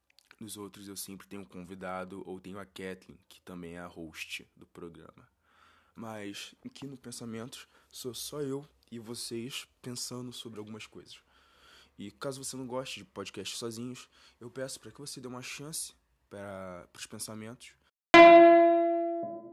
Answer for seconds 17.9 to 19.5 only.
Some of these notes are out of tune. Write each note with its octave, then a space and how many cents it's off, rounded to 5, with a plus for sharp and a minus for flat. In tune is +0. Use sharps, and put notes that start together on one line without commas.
E4 +45